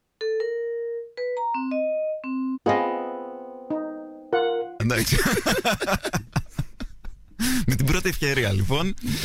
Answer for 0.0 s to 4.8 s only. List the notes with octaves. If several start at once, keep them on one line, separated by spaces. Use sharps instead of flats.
A4
A#4
B4
A#5
C4
D#5
C4
B3 C4 F4 G#4 D#5
D#4
F4 A#4 F#5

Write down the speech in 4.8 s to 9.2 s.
εντάξει. Με την πρώτη ευκαιρία, λοιπόν.